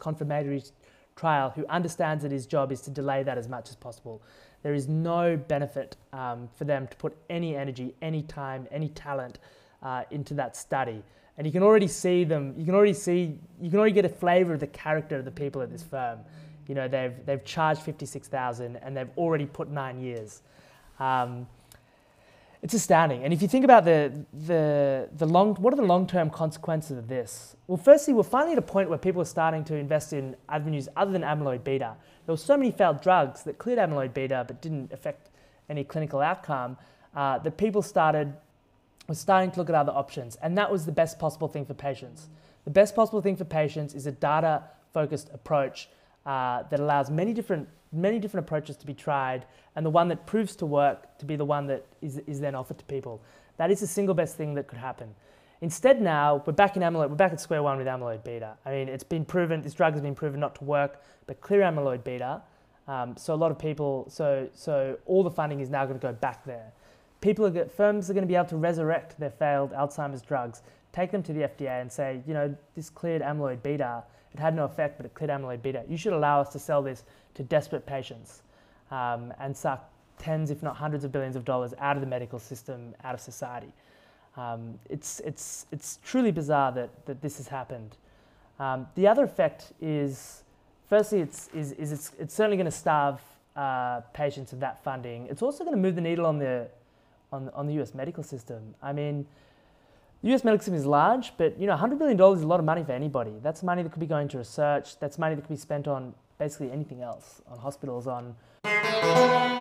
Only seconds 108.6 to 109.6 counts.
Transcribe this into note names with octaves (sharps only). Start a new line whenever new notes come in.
G#3
A3
E3
B3
B3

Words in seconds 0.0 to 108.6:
confirmatory trial who understands that his job is to delay that as much as possible. There is no benefit um, for them to put any energy, any time, any talent uh, into that study. And you can already see them, you can already see, you can already get a flavor of the character of the people at this firm you know, they've, they've charged 56,000 and they've already put nine years. Um, it's astounding. And if you think about the, the, the long, what are the long-term consequences of this? Well, firstly, we're finally at a point where people are starting to invest in avenues other than amyloid beta. There were so many failed drugs that cleared amyloid beta but didn't affect any clinical outcome uh, that people started was starting to look at other options. And that was the best possible thing for patients. The best possible thing for patients is a data-focused approach uh, that allows many different, many different approaches to be tried, and the one that proves to work to be the one that is, is then offered to people. That is the single best thing that could happen. Instead, now we're back in amyloid. We're back at square one with amyloid beta. I mean, it's been proven. This drug has been proven not to work, but clear amyloid beta. Um, so a lot of people. So so all the funding is now going to go back there. People are firms are going to be able to resurrect their failed Alzheimer's drugs take them to the FDA and say, you know, this cleared amyloid beta, it had no effect, but it cleared amyloid beta. You should allow us to sell this to desperate patients um, and suck tens, if not hundreds of billions of dollars out of the medical system, out of society. Um, it's, it's, it's truly bizarre that, that this has happened. Um, the other effect is, firstly, it's, is, is it's, it's certainly going to starve uh, patients of that funding. It's also going to move the needle on the, on, on the US medical system. I mean, the US medical system is large, but you know, $100 billion is a lot of money for anybody. That's money that could be going to research. That's money that could be spent on basically anything else, on hospitals, on,